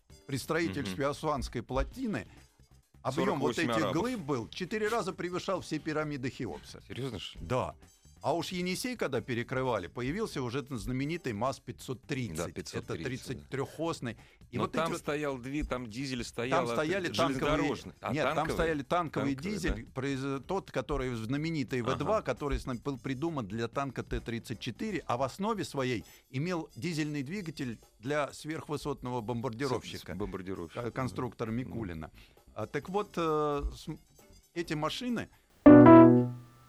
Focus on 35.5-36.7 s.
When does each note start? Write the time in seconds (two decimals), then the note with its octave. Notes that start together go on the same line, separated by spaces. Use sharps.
35.66 B2 D4
35.86 E4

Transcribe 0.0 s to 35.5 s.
при строительстве Асуанской плотины. Объем вот 48 этих арабов. глыб был, четыре раза превышал все пирамиды Хеопса. Серьезно? что? Да. А уж Енисей, когда перекрывали, появился уже знаменитый МАЗ-530. Да, Это 530, 33-хосный. И Но вот там эти стоял дви, там дизель стоял. там стояли это танковые... А, Нет, там танковый? стояли танковый Танковый, дизель, произ- тот, который знаменитый В2, Ага. который был придуман для танка Т-34, а в основе своей имел дизельный двигатель для сверхвысотного бомбардировщика. С- с- Бомбардировщик. К- конструктор Микулина. А, так вот, э, эти машины,